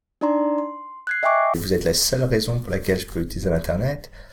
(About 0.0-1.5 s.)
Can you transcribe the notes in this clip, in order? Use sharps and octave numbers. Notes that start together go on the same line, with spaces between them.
D4 D#4 D5 A#5 C6
C6
F#6 G#6 C7
D#5 E5 G5 G#5 C#6 D6